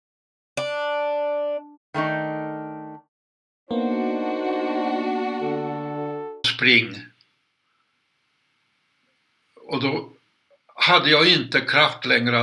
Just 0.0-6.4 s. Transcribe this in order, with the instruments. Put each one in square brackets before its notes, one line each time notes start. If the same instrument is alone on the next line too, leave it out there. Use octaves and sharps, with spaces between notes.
[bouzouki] D4
[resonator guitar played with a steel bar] D#3 A3 D4 D#4
[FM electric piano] A#3 B3 [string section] D4 F#4 [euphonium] D#4 [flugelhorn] C5
[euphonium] D3 [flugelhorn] A4